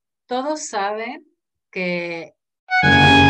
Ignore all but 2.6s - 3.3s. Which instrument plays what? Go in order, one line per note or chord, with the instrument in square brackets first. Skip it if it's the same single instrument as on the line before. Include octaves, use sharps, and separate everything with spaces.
[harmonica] F#5
[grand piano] F#1 [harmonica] G#5
[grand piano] C#3